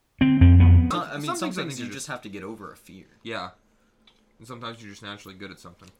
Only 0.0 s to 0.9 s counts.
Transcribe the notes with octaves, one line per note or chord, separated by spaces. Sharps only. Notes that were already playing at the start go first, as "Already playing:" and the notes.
D3 C4
F2 C4
F2 B3